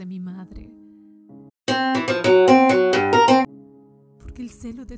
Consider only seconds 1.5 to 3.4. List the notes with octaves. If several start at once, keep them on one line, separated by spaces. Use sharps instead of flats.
C4
E3
F3
F#3
C4
F#3
G2
A#4
C4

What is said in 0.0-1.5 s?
de mi madre,